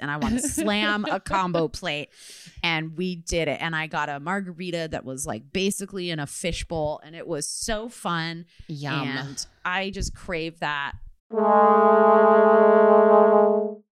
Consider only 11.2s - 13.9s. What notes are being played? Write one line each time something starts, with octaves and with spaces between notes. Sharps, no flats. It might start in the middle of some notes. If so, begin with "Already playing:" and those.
G#3 A3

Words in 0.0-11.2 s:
and I want to slam a combo plate. And we did it. And I got a margarita that was like basically in a fishbowl. And it was so fun. Yum. And I just crave that